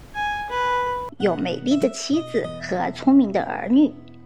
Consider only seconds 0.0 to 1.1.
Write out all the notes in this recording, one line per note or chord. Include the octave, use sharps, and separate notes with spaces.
G#5
B4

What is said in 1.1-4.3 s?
有美丽的妻子和聪明的儿女，